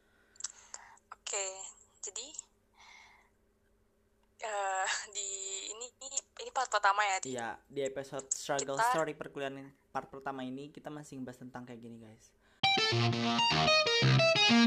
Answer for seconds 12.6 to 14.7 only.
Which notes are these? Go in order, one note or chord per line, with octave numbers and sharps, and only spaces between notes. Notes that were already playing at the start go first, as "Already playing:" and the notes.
G5
A4
A#2
A#2
A#5
D#2
D#5
A#4
C2
E5
G#4
A#3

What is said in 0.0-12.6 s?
oke jadi eh di ini ini ini part pertama ya di Iya, di episode struggle Kita- story perkuliahan part pertama ini kita masih bahas tentang kayak gini guys.